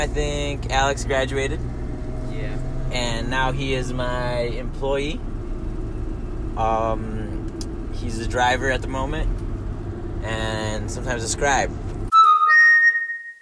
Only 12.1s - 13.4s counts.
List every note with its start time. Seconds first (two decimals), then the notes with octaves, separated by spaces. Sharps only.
12.13 E6
12.25 D#6
12.36 D#6
12.48 A#6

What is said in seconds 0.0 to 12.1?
I think Alex graduated, Yeah. and now he is my employee. Um, he's a driver at the moment, and sometimes a scribe.